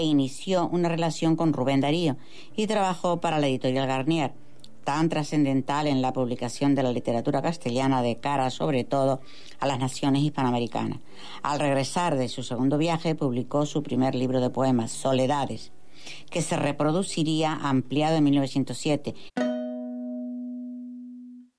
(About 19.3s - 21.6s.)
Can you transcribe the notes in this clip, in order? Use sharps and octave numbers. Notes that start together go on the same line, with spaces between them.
B3 D#5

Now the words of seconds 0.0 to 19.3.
inició una relación con Rubén Darío y trabajó para la editorial Garnier, tan trascendental en la publicación de la literatura castellana de cara sobre todo a las naciones hispanoamericanas. Al regresar de su segundo viaje publicó su primer libro de poemas, Soledades, que se reproduciría ampliado en 1907